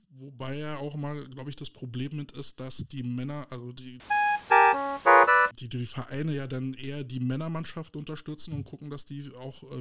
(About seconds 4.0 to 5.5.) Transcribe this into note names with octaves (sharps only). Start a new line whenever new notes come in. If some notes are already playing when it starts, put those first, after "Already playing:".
G#5
G4 A#4 G#5 A5
C#4
F4 G#4 A#4 B4 C#5
B4 D5 E6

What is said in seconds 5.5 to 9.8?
die, die, Vereine ja dann eher die Männermannschaft unterstützen und gucken, dass die auch äh,